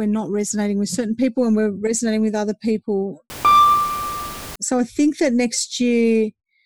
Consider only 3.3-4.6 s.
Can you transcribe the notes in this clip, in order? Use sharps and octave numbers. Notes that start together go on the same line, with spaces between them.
D6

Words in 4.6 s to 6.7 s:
So I think that next year